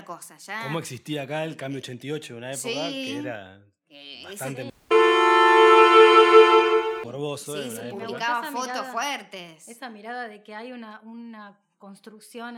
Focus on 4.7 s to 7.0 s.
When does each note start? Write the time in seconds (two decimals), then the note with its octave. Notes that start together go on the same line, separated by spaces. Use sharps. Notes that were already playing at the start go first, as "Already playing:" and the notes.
4.92 F4 F#4 A4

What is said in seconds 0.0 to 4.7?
cosa. Ya ¿Cómo existía acá el cambio 88 en una época Sí. que era que bastante ese-